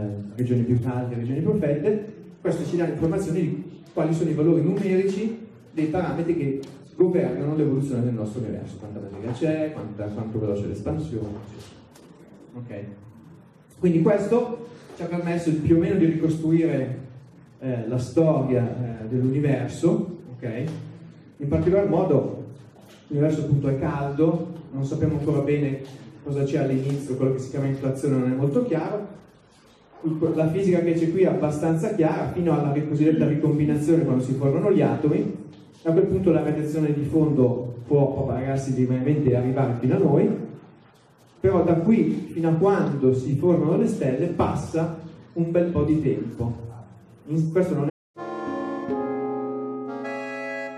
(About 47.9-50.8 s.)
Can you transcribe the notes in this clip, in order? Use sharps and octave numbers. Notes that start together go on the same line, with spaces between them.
A2 D#3 F4
C#4
A#2 C4 G#4
A#3 C#4
C#5 E5 G#5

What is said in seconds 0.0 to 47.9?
regioni più calde regioni più fredde, questo ci dà informazioni di quali sono i valori numerici dei parametri che governano l'evoluzione del nostro universo, quanta materia c'è, quanta, quanto veloce l'espansione, eccetera. Ok? Quindi questo ci ha permesso più o meno di ricostruire eh, la storia eh, dell'universo, ok? In particolar modo l'universo appunto è caldo, non sappiamo ancora bene cosa c'è all'inizio, quello che si chiama inflazione non è molto chiaro, la fisica che c'è qui è abbastanza chiara fino alla cosiddetta ricombinazione quando si formano gli atomi, a quel punto la radiazione di fondo può propagarsi linearmente e arrivare fino a noi, però da qui fino a quando si formano le stelle passa un bel po' di tempo. In- questo non